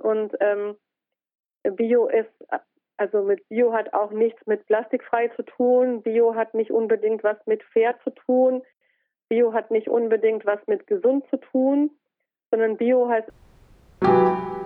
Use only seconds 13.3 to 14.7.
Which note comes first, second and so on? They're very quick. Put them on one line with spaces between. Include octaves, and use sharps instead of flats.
F#3 G4 E3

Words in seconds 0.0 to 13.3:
und ähm, Bio ist, also mit Bio hat auch nichts mit plastikfrei zu tun. Bio hat nicht unbedingt was mit fair zu tun. Bio hat nicht unbedingt was mit gesund zu tun, sondern Bio heißt